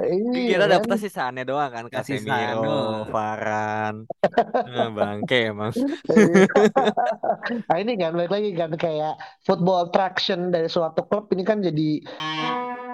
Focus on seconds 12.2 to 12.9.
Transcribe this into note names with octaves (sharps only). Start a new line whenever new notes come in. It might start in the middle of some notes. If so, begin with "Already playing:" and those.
Already playing: D#3
B3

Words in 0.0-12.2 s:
Iya, Kita dapet sih Sane doang kan. Casemiro, Varane. nah, bangke emang. nah ini kan balik lagi kan kayak football attraction dari suatu klub ini kan jadi